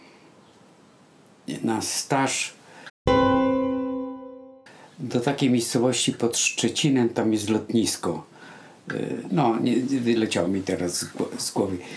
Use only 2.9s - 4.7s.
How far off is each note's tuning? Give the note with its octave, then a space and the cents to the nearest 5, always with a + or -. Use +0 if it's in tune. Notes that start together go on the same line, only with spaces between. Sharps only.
C4 +15 B4 +15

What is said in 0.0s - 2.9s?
na staż